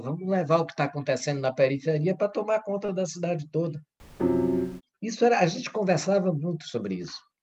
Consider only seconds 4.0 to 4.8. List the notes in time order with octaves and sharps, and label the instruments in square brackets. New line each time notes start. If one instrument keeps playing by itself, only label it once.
[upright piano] F#2 C3 F3 F#3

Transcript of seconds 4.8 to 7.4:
Isso era, a gente conversava muito sobre isso.